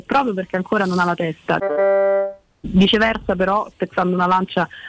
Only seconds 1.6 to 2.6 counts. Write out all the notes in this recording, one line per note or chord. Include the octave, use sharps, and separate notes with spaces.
G3
D3
G3